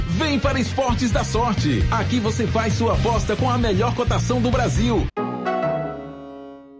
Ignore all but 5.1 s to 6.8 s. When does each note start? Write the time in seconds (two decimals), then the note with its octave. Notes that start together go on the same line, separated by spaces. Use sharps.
5.17 B1 B2 G#3 G#4
5.45 F#4 E5 F#5
5.62 D2 D#3 E5
5.84 C#3